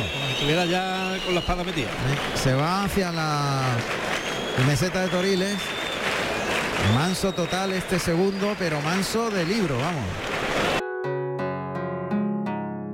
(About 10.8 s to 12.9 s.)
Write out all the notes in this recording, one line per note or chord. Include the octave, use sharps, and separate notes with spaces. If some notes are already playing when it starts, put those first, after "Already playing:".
Already playing: F#4 G#4 B4
C#3
F#2
F3
G#3
G#2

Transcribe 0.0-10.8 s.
Como si estuviera ya con la espada metida. Se va hacia la meseta de Toriles. Manso total este segundo, pero manso de libro, vamos.